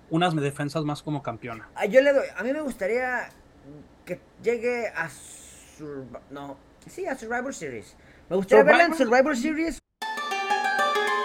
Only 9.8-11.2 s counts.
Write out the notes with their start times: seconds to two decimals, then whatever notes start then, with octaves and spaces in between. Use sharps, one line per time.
10.02 A5
10.17 D5
10.31 G4
10.50 G#5
10.64 G5
10.79 D5
10.95 G#4
11.07 C6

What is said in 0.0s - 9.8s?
unas defensas más como campeona. Ah, yo le doy. A mí me gustaría que llegue a. no. Sí, a Survivor Series. Me gustaría verla en Survivor Series